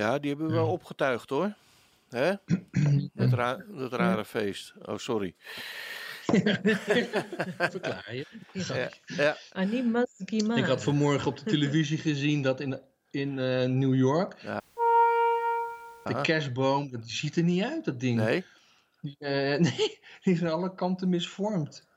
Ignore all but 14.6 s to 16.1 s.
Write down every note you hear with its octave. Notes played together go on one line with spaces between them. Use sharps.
A#4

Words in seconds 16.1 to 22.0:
de kerstboom, dat ziet er niet uit, dat ding. nee. Die, eh, nee, die is aan alle kanten misvormd.